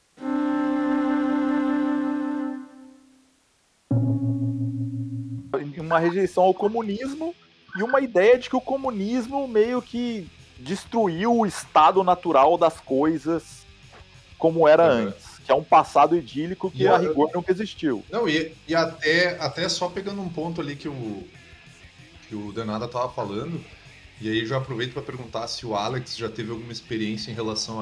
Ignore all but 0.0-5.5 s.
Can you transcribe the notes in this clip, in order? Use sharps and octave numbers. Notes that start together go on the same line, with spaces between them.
C4 D4
A#2 C4 C#4